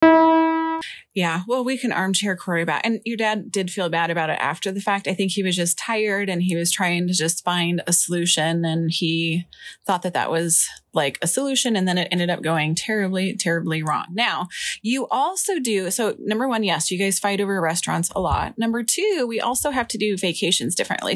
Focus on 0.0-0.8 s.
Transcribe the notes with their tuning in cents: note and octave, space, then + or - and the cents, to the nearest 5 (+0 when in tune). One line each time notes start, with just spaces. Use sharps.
E4 -35